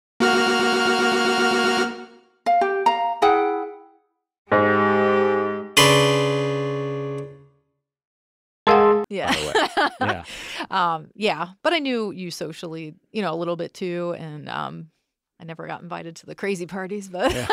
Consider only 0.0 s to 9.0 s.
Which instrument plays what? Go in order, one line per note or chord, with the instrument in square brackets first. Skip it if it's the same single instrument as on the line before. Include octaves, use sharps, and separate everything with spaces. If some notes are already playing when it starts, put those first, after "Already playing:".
[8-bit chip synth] A#3 F#4 F6
[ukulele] F5
G4
F5 A#5
E4 G#4 F#5 G5
[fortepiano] G#2 [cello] G#3 G4
[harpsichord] C#3 D4 B4 C6
[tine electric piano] G#3 G#4 [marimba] A#4 F5 F#5 [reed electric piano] A5 C6 E6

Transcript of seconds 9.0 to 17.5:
yeah. By the way. Yeah. um, yeah. But I knew you socially, you know, a little bit too. And um I never got invited to the crazy parties, but